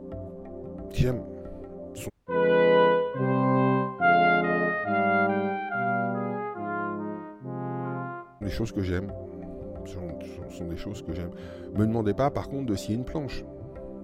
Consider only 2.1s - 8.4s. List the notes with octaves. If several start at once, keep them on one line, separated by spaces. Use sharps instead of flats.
F2 D3 G#3 B4
C3 G3 C5
F2 D3 G#3 F5
D#5
G#2 G3 F5
G5
B2 G3 F5
G#4
G#2 F3 G#3 F4
D#4
C3 F3 G#3
F4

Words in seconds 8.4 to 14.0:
des choses que j'aime. Ce sont, des choses que j'aime. Me demandez pas par contre de scier une planche